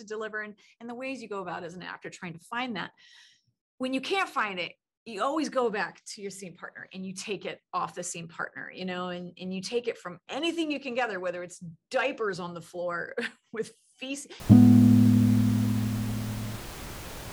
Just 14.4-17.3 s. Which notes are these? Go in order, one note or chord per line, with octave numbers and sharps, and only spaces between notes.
A2 G#3 A#3 B3